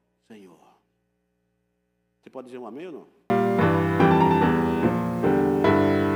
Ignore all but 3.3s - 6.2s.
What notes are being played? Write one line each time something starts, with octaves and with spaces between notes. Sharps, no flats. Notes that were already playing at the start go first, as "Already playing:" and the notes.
Already playing: A#2 G3 F5
G2 E3 G3
F2 E3 G3 G5
A5
A#5
A5
E2 E3 G3
A#2 F3
E2 D3 G3 G4
G2 D3 G3 E4